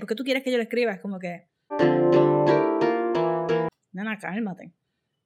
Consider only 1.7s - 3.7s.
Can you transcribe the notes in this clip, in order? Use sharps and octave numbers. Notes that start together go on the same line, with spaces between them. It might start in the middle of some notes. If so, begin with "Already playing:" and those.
Already playing: D4 G4
D3 F3 C4
D3 G3 D4
A3 E4 G4 A#4
A#3 F4 A#4
E3 A#3 E4
E3 A#3 E4 A#4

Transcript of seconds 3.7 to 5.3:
nana, cálmate.